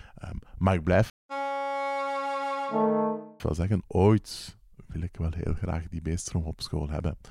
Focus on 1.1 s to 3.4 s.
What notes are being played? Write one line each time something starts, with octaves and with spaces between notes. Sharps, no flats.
C#4
D#3 A3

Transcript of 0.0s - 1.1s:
Ehm, maar ik blijf